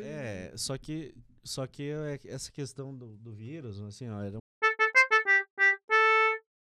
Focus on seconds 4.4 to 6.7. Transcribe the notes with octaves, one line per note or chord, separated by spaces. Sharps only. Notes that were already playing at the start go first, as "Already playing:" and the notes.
A4
A4
C5
A4
G4
G4
A4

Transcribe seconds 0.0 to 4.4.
e- É, só que, só que é- essa questão do, do vírus, assim, ó, era